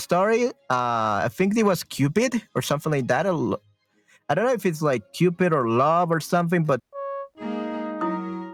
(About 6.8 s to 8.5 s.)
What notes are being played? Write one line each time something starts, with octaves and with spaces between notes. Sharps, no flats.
C#5
G#3 A#3 D#4 G#4
F#3 E4 A#4 D#6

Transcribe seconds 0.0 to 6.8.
story, uh, I think it was Cupid or something like that. I don't know if it's like Cupid or love or something, but